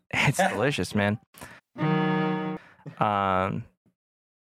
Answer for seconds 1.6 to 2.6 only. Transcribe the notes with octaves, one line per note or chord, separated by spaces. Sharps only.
D#3 F#3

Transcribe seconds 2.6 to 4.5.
Um,